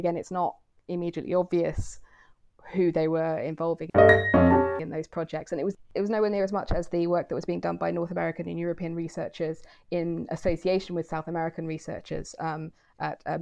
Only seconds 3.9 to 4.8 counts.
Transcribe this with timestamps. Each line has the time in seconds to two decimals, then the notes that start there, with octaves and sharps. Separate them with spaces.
3.94 G2 A3 D#5
4.09 A#6
4.34 F2 C#4 F4 D#5 C#6
4.51 C#4 G4 A5